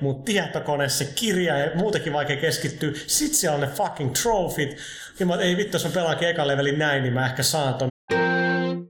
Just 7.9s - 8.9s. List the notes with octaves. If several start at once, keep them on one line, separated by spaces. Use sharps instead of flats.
F3 C4 A#4 G5